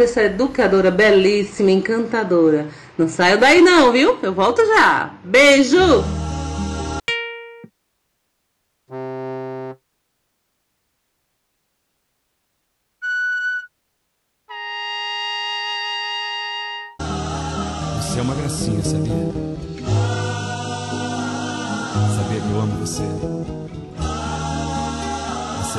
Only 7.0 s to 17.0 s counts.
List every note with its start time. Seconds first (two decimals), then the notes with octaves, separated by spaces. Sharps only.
7.08 A#4
8.90 C3
13.03 F#6
14.50 G#4 A#5